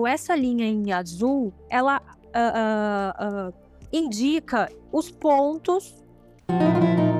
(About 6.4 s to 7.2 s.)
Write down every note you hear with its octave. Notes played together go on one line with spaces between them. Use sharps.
F3 F#4
D#4
A#2 E4
F4
F3 E4
A#2 D#4